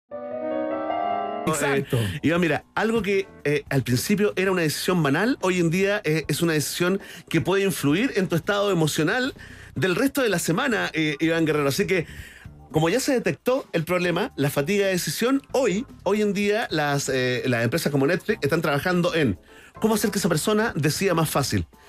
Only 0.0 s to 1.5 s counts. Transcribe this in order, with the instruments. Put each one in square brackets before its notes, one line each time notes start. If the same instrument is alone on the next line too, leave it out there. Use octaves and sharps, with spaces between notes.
[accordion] B3 [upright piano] D5
[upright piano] D#5
[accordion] D#4
[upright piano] C#5
[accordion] G4 [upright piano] E5
[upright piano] F5
[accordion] G#3
[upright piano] E5
[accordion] A#3